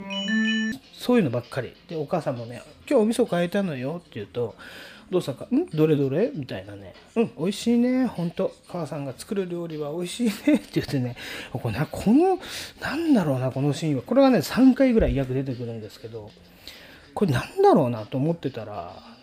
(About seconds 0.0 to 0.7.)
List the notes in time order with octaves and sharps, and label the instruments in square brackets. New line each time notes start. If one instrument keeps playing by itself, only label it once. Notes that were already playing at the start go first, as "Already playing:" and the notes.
Already playing: [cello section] G3
[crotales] D#7 F#7
[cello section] A3 [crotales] A6
[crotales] D#7 F#7